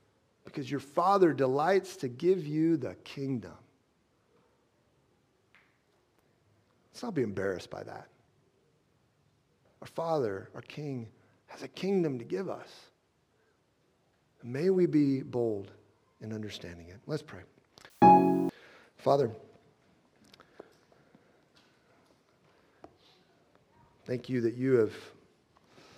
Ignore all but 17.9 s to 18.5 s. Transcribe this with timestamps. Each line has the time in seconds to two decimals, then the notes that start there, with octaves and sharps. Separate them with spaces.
18.02 C#3 F#3 E4 G#5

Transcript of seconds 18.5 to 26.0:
Father, thank you that you have